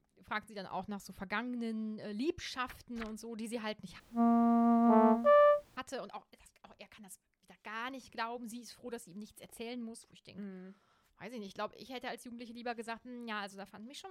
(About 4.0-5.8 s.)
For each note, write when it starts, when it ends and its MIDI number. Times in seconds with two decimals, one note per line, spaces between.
4.13 5.25 58
4.89 5.13 57
5.25 5.55 74